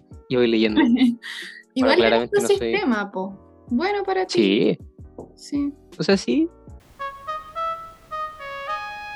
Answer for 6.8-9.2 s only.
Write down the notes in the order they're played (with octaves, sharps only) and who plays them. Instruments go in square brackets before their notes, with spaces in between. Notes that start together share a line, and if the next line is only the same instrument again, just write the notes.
[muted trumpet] C#5
D#5
E5
D#5
[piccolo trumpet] C#5
[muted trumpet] D#5 [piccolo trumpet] G#5